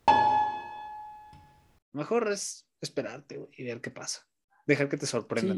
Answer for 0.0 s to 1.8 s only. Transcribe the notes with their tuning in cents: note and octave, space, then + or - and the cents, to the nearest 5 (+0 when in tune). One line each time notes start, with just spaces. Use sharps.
G#5 +35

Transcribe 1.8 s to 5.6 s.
Mejor es esperarte, güey, y ver qué pasa. Dejar que te sorprendan.